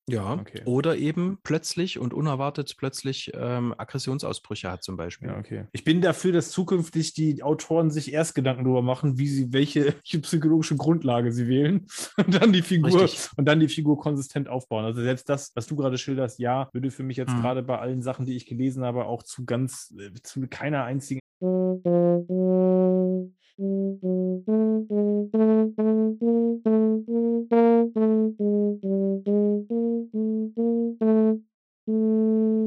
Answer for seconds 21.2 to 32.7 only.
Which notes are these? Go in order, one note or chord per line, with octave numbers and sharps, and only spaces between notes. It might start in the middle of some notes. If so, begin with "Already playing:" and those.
F#3
F3
F#3
G3
F#3
A3
G#3
A3
A3
A#3
A3
A#3
A#3
A3
G#3
G3
G#3
A#3
A3
A#3
A3
A3